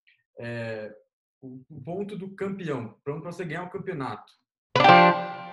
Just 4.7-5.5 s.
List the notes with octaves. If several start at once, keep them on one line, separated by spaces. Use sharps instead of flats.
F3 D4 G4 B4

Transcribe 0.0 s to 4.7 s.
é, o, ponto do campeão, para você ganhar o campeonato,